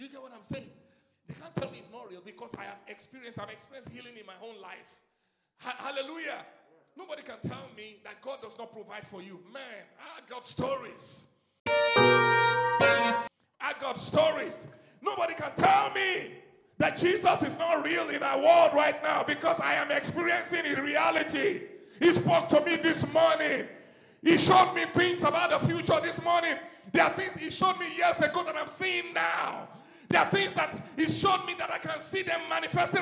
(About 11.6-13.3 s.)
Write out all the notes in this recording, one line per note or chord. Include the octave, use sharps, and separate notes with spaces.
A#4 D5
B2 G#4 B4 A#5 D6 G6
A#3 C#5 F6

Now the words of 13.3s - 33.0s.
I got stories. Nobody can tell me that Jesus is not real in our world right now because I am experiencing in reality. He spoke to me this morning. He showed me things about the future this morning. There are things he showed me years ago that I'm seeing now. There are things that He showed me that I can see them manifesting